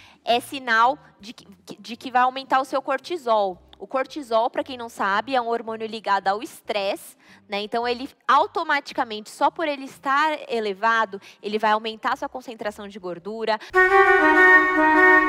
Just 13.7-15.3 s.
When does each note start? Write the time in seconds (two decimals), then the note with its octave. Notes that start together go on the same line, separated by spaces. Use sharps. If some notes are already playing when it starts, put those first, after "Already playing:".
13.73 F#4
13.89 G4
14.05 F#4
14.20 D#4
14.34 F#4
14.75 D#4
14.95 F#4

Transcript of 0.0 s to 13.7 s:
é sinal de que, de que vai aumentar o seu cortisol. O cortisol, para quem não sabe, é um hormônio ligado ao estresse, né? Então ele automaticamente, só por ele estar elevado, ele vai aumentar sua concentração de gordura,